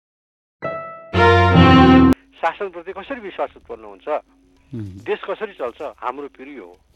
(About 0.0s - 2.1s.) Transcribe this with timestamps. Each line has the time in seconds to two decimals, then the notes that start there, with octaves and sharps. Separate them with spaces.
0.62 E5 B6
1.14 F#2 F4 A#4
1.54 E1 C4 F#4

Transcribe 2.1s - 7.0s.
शासनप्रति कसरी विश्वास उत्पन्न हुन्छ? देश कसरी चल्छ? हाम्रो पिँढी हो।